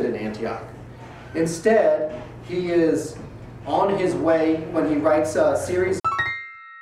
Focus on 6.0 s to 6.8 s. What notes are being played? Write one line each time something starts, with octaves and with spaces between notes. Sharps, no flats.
E6
C#6
A#6
C7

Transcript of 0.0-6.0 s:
in Antioch. Instead, he is on his way when he writes a series